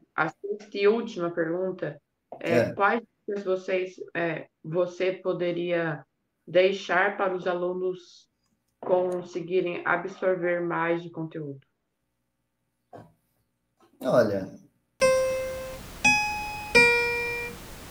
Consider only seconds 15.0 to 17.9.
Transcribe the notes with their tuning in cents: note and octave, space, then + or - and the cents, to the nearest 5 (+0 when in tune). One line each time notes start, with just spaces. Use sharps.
C5 -5
G#5 +20
A#4 +35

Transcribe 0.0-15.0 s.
a sexta e última pergunta é, É. quais vocês é, você poderia deixar para os alunos conseguirem absorver mais de conteúdo? Olha,